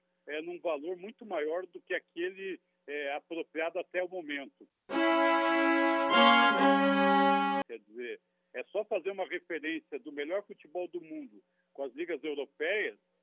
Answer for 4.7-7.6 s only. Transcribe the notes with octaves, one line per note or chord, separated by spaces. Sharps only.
C#4 E4
A#3 C#4 C#5 F5 C6
G3 C#4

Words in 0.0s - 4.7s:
é, num valor muito maior do que aquele é, apropriado até o momento.